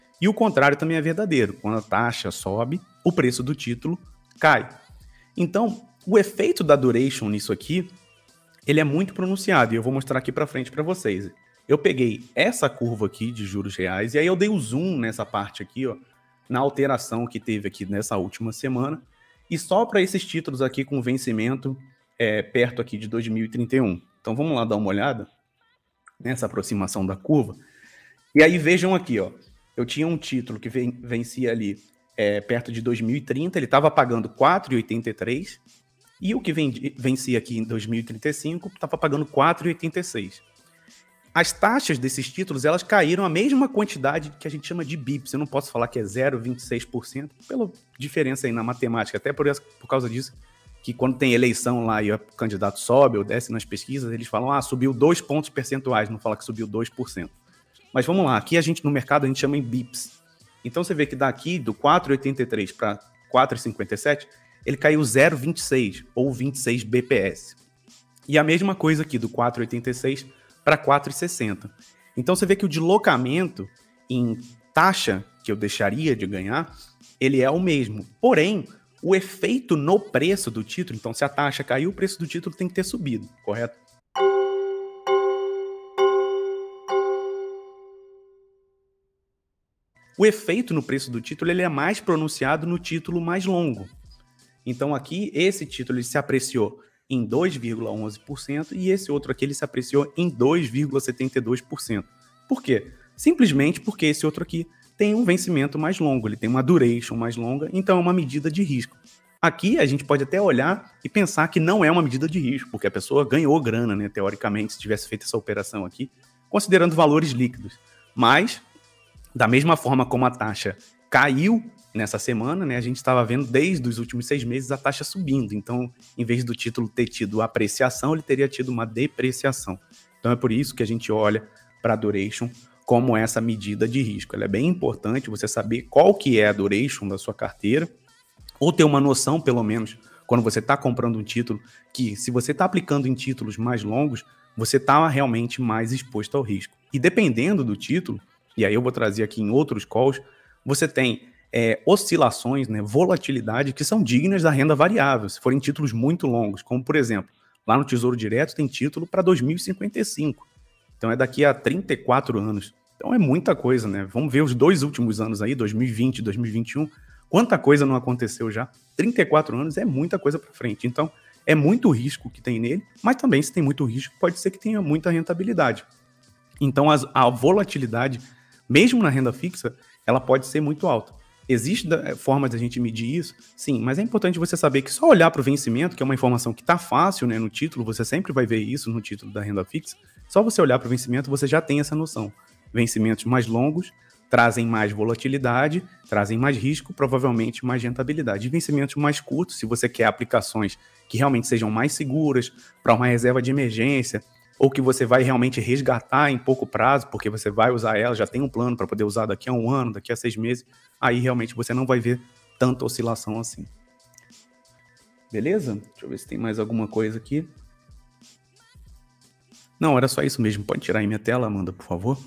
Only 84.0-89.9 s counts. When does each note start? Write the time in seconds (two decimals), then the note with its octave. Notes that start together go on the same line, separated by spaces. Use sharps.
84.15 G4 C5 G5 C6
85.07 G4 C5 G5 C6
85.98 G4 C5 G5 C6
86.88 G4 C5 G5 C6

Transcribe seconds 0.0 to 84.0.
E o contrário também é verdadeiro. Quando a taxa sobe, o preço do título cai. Então, o efeito da duration nisso aqui, ele é muito pronunciado e eu vou mostrar aqui para frente para vocês. Eu peguei essa curva aqui de juros reais e aí eu dei o zoom nessa parte aqui, ó, na alteração que teve aqui nessa última semana e só para esses títulos aqui com vencimento é, perto aqui de 2031. Então vamos lá dar uma olhada nessa aproximação da curva. E aí vejam aqui, ó, eu tinha um título que vencia ali é, perto de 2030, ele estava pagando 4,83 e o que vencia aqui em 2035 estava pagando 4,86. As taxas desses títulos elas caíram a mesma quantidade que a gente chama de bips. Eu não posso falar que é 0,26%, pela diferença aí na matemática, até por, por causa disso, que quando tem eleição lá e o candidato sobe ou desce nas pesquisas, eles falam, ah, subiu dois pontos percentuais, não fala que subiu 2%. Mas vamos lá, aqui a gente no mercado a gente chama em bips. Então você vê que daqui do 4,83 para 4,57, ele caiu 0,26 ou 26 BPS. E a mesma coisa aqui do 4,86 para 4,60. Então você vê que o deslocamento em taxa que eu deixaria de ganhar, ele é o mesmo. Porém, o efeito no preço do título, então se a taxa caiu, o preço do título tem que ter subido, correto?